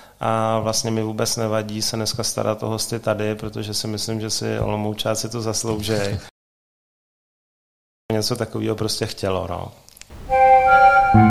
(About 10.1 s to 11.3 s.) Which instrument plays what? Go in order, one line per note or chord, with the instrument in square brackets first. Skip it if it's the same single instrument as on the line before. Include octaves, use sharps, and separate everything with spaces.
[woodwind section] C5 [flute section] G5
[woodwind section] C#5 F6
[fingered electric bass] A2 [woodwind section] F4 F#5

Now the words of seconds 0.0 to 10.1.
a vlastně mi vůbec nevadí se dneska starat o hosty tady, protože si myslím, že si Olomoučáci to zaslouží. Něco takového prostě chtělo, no.